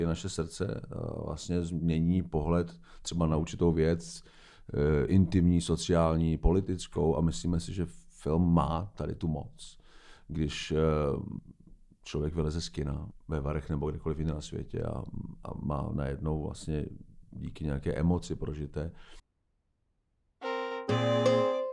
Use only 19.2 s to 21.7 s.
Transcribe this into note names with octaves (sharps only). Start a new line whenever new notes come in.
C4 A#4
A#2 C4 G#4 D5
C5